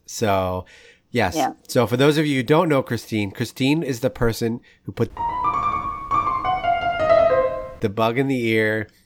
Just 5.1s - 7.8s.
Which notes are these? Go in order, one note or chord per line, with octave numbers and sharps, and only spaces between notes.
A#5
B5
D6
C#6
D6
C#6
C#6
D6
C6
F#5
F5
F5
D#5
E5
D#5
C5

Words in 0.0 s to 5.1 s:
So, yes. Yeah. So, for those of you who don't know Christine, Christine is the person who put